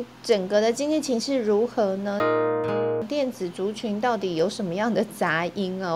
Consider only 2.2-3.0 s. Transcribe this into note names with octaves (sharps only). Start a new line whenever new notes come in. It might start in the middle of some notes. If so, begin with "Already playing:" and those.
Already playing: A#2 G#3 D#4 F4
A#2 G#3